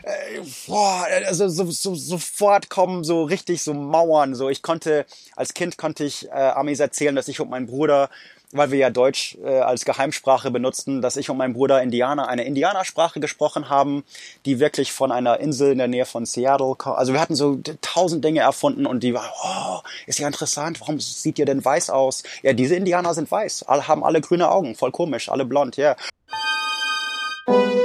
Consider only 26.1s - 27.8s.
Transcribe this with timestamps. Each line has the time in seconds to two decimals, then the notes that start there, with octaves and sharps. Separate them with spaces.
26.33 A5 D#6 G6
27.48 G3 G#3 B3 B4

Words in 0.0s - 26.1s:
äh, boah, also so, so, sofort kommen so richtig so Mauern. So ich konnte als Kind konnte ich äh, Amis erzählen, dass ich und mein Bruder weil wir ja Deutsch äh, als Geheimsprache benutzten, dass ich und mein Bruder Indianer eine Indianersprache gesprochen haben, die wirklich von einer Insel in der Nähe von Seattle kommt. Also wir hatten so tausend Dinge erfunden und die war, oh, ist ja interessant, warum sieht ihr denn weiß aus? Ja, diese Indianer sind weiß, alle haben alle grüne Augen, voll komisch, alle blond, ja. Yeah.